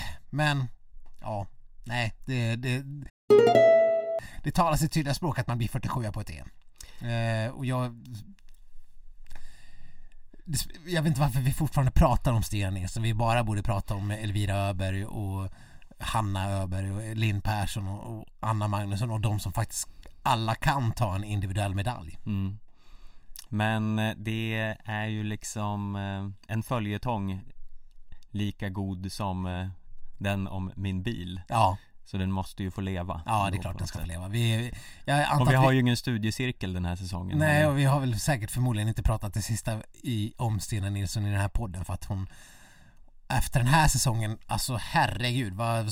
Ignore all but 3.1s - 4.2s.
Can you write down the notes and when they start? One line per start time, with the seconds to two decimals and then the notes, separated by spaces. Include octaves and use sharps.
3.30 G#4
3.38 A#4
3.47 F5
3.55 E5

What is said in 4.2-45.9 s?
det talar sitt tydliga språk att man blir 47 på ett EM. Eh, och jag... Jag vet inte varför vi fortfarande pratar om Stina Nilsson. Vi bara borde prata om Elvira Öberg och Hanna Öberg och Linn Persson och, och Anna Magnusson och de som faktiskt alla kan ta en individuell medalj. mm. Men eh, det är ju liksom eh, en följetong Lika god som eh, den om min bil Ja, Så den måste ju få leva ja det är klart den ska få leva. Vi, Och vi har ju ingen studiecirkel den här säsongen Nej, och vi har väl säkert förmodligen inte pratat det sista i, om Stina Nilsson i den här podden för att hon efter den här säsongen, alltså herregud, vad